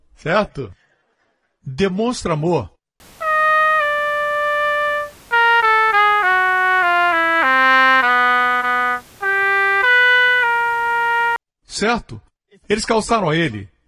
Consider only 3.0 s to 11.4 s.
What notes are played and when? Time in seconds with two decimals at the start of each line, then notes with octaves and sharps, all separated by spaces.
3.22 D#5
3.81 D5
5.32 A#4
5.62 A4
5.93 G#4
6.23 F#4
6.82 F4
7.12 E4
7.43 C4
8.03 B3
8.63 B3
9.23 G4
9.83 B4
10.43 A#4